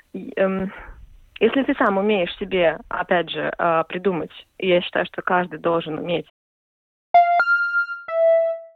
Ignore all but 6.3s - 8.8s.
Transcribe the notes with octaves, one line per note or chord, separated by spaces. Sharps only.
F5
F6
E5